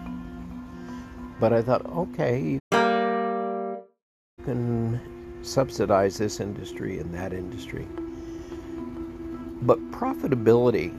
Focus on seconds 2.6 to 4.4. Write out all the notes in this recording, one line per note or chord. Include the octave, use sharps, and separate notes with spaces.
G3 A#3